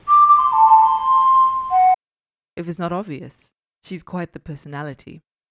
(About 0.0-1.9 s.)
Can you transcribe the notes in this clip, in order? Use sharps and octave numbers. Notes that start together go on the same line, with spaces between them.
D6
D6
C6
A5
A5
C6
F#5